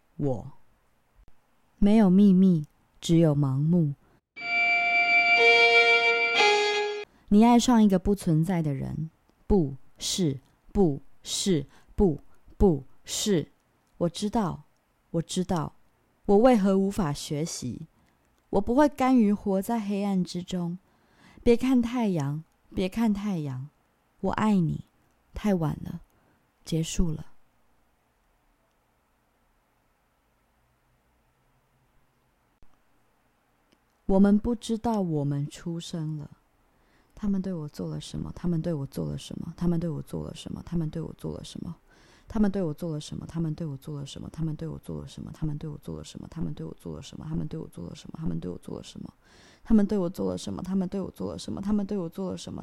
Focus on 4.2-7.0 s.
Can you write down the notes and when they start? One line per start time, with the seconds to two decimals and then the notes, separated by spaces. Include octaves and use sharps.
4.43 F5 D7
5.37 A#4
6.36 G#4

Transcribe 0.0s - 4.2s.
我。没有秘密，只有盲目。